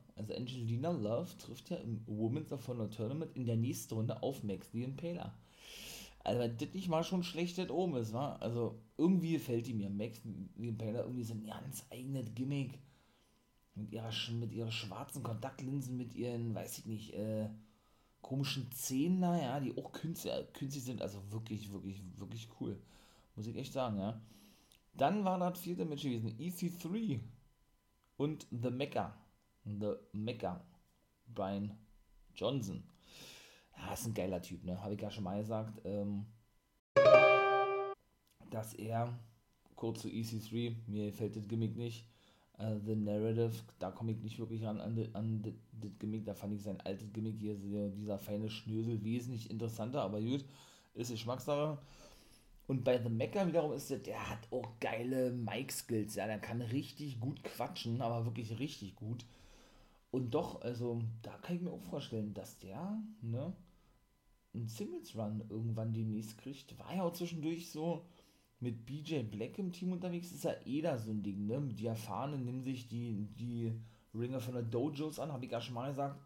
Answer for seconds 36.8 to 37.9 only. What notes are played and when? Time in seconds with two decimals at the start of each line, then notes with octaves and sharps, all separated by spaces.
36.96 C#5
37.05 D#5
37.14 G4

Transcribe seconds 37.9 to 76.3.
dass er, kurz zu EC3, mir fällt das Gimmick nicht, uh, The Narrative, da komme ich nicht wirklich an, an, an das Gimmick, da fand ich sein altes Gimmick hier, dieser feine Schnösel, wesentlich interessanter, aber gut, ist Geschmackssache. Und bei The Mecker wiederum ist es, der hat auch geile Mic-Skills, ja, der kann richtig gut quatschen, aber wirklich richtig gut. Und doch, also, da kann ich mir auch vorstellen, dass der, ne, einen Singles-Run irgendwann demnächst kriegt. War ja auch zwischendurch so mit BJ Black im Team unterwegs, ist ja eh da so ein Ding, ne? Die Erfahrenen nehmen sich die, die Ringer von der Dojos an, habe ich ja schon mal gesagt.